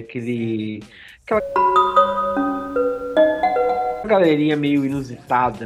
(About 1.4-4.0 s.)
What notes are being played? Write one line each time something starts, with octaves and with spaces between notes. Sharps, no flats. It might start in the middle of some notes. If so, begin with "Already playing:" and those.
Already playing: C#5
F#4 B5
D#6
C#5 D#6
C#4
B4
D#4 D#5
F#5
B4
F#5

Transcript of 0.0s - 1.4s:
Aquele aquela